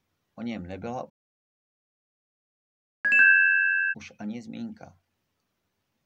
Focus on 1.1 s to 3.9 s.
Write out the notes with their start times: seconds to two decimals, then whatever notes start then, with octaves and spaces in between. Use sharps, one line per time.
3.05 G#6
3.12 E7
3.19 G6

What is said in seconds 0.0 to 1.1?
o něm nebyla